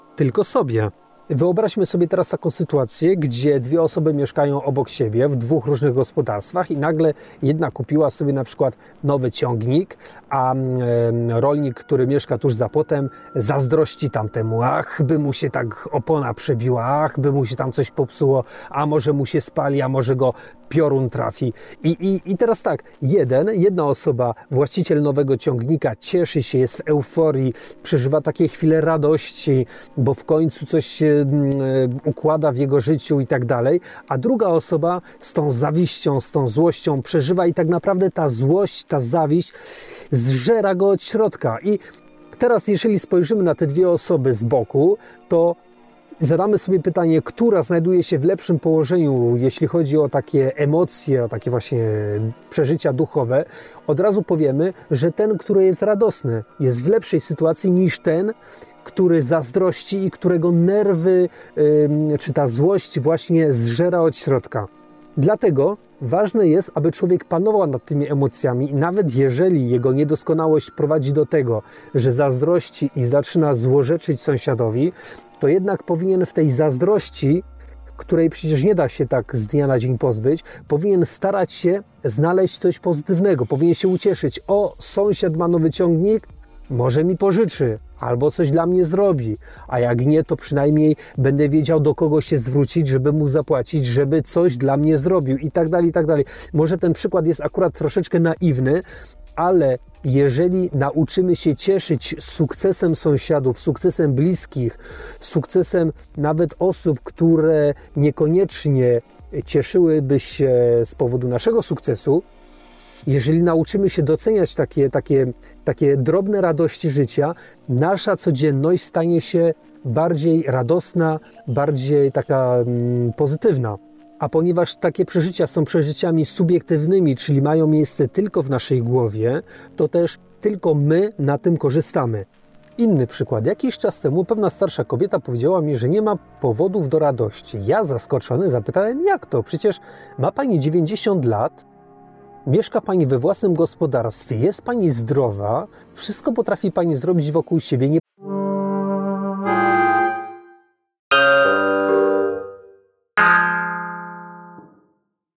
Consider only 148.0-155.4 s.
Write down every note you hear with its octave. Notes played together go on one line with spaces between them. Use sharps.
D3 G3 G4
A2 F4 G#4 G5
C#3 D#6 F6 G6
G2
G4 A#4
F3 G#3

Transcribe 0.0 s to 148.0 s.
tylko sobie. Wyobraźmy sobie teraz taką sytuację, gdzie dwie osoby mieszkają obok siebie w dwóch różnych gospodarstwach i nagle jedna kupiła sobie na przykład nowy ciągnik, a rolnik, który mieszka tuż za płotem, zazdrości tamtemu, ach, by mu się tak opona przebiła, ach, by mu się tam coś popsuło, a może mu się spali, a może go piorun trafi. I, i, I teraz tak, jeden, jedna osoba, właściciel nowego ciągnika, cieszy się, jest w euforii, przeżywa takie chwile radości, bo w końcu coś się mm, e, układa w jego życiu i tak dalej, a druga osoba z tą zawiścią, z tą złością przeżywa i tak naprawdę ta złość, ta zawiść zżera go od środka. I teraz, jeżeli spojrzymy na te dwie osoby z boku, to zadamy sobie pytanie, która znajduje się w lepszym położeniu, jeśli chodzi o takie emocje, o takie właśnie przeżycia duchowe, od razu powiemy, że ten, który jest radosny, jest w lepszej sytuacji niż ten, który zazdrości i którego nerwy czy ta złość właśnie zżera od środka. Dlatego ważne jest, aby człowiek panował nad tymi emocjami nawet jeżeli jego niedoskonałość prowadzi do tego, że zazdrości i zaczyna złorzeczyć sąsiadowi, to jednak powinien w tej zazdrości, której przecież nie da się tak z dnia na dzień pozbyć, powinien starać się znaleźć coś pozytywnego, powinien się ucieszyć. O, sąsiad ma nowy ciągnik, może mi pożyczy, albo coś dla mnie zrobi, a jak nie, to przynajmniej będę wiedział, do kogo się zwrócić, żeby mu zapłacić, żeby coś dla mnie zrobił i tak dalej, i tak dalej. Może ten przykład jest akurat troszeczkę naiwny, ale jeżeli nauczymy się cieszyć sukcesem sąsiadów, sukcesem bliskich, sukcesem nawet osób, które niekoniecznie cieszyłyby się z powodu naszego sukcesu, jeżeli nauczymy się doceniać takie, takie, takie drobne radości życia, nasza codzienność stanie się bardziej radosna, bardziej taka mm, pozytywna. A ponieważ takie przeżycia są przeżyciami subiektywnymi, czyli mają miejsce tylko w naszej głowie, to też tylko my na tym korzystamy. Inny przykład. Jakiś czas temu pewna starsza kobieta powiedziała mi, że nie ma powodów do radości. Ja zaskoczony zapytałem, jak to? Przecież ma pani 90 lat, Mieszka Pani we własnym gospodarstwie, jest Pani zdrowa, wszystko potrafi Pani zrobić wokół siebie, nie